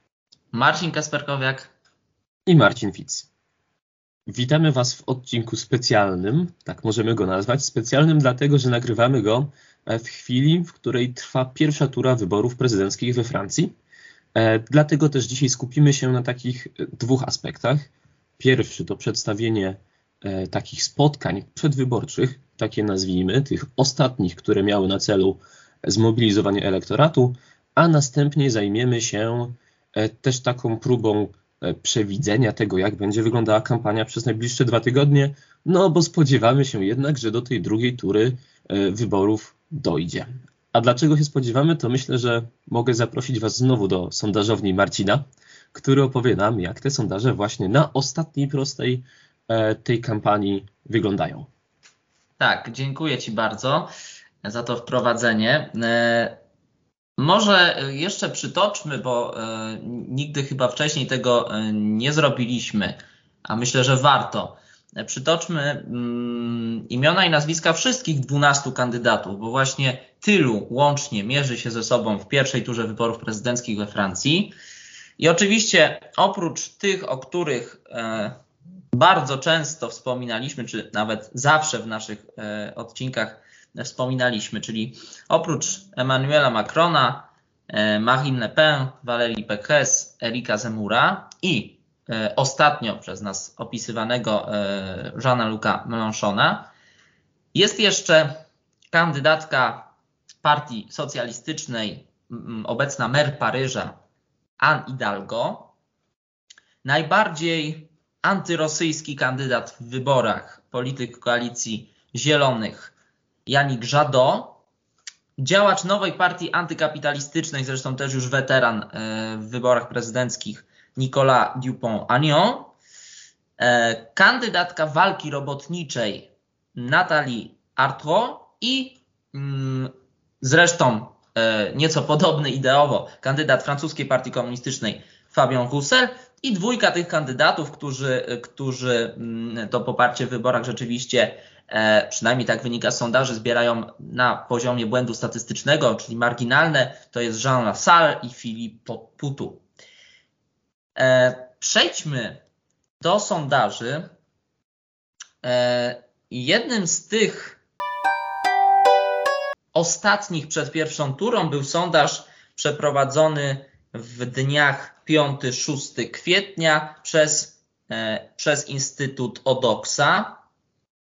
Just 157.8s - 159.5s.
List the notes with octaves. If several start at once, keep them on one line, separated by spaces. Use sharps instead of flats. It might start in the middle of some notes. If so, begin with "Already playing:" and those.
Already playing: D5 B5
G5 A#5
G4 F#5
B4 D5
C#5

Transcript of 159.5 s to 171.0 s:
ostatnich przed pierwszą turą był sondaż przeprowadzony w dniach 5-6 kwietnia przez przez Instytut Odoxa.